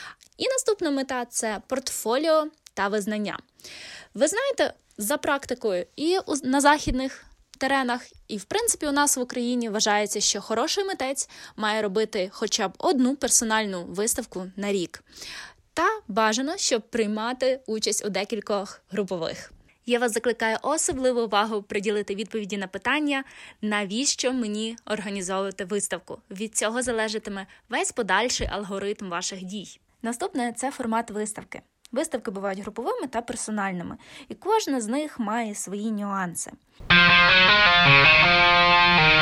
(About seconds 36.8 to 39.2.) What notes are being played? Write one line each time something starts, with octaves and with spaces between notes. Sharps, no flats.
F3
F3
F#3
G#3
F3
C#3
D#3
F3
D#3